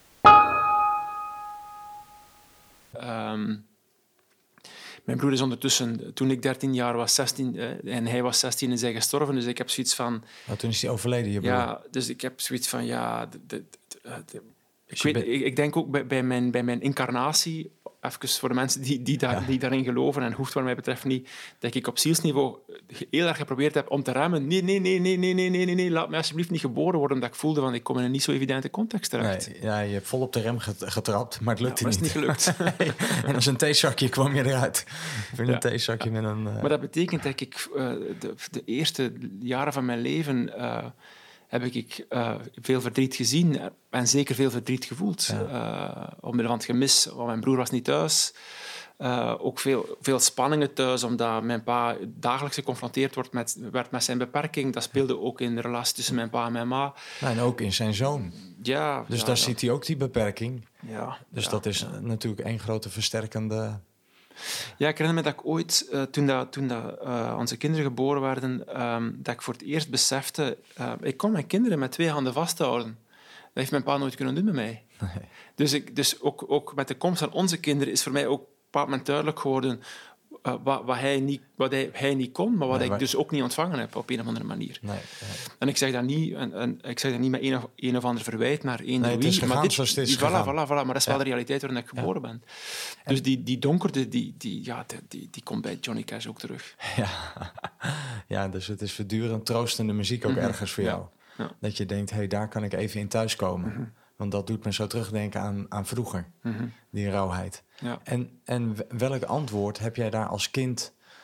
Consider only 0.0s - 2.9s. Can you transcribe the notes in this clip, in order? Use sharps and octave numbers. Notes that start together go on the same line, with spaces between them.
G#5 D#6